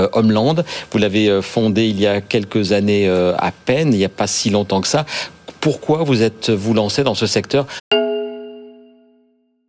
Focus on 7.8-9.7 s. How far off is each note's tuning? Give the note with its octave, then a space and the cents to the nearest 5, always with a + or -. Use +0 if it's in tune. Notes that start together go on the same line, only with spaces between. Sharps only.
B3 +0 G#4 +15 E5 +0